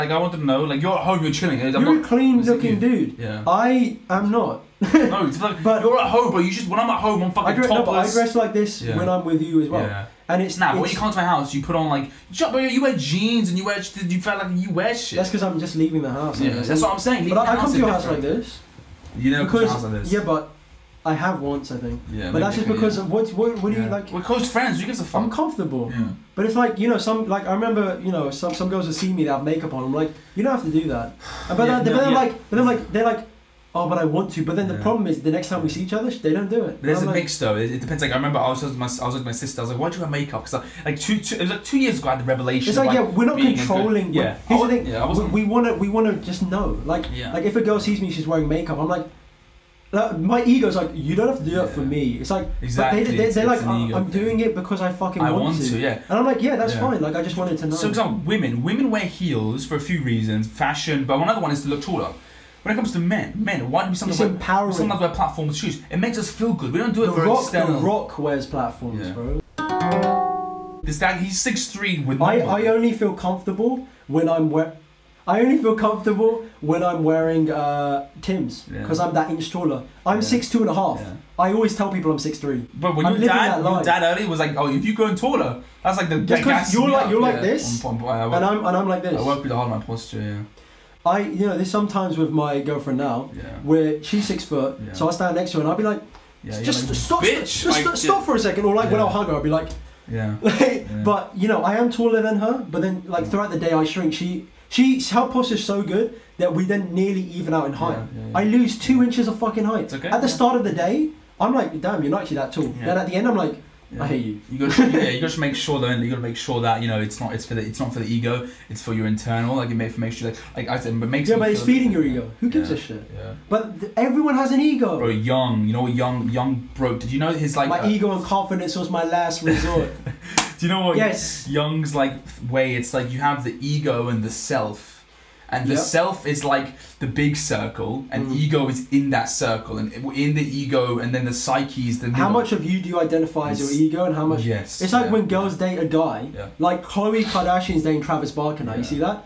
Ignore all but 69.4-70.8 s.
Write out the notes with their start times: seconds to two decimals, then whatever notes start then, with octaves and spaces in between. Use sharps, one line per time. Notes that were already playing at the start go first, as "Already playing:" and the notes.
69.58 D#4
69.69 F#4
69.80 F3
69.91 G3
70.03 F#4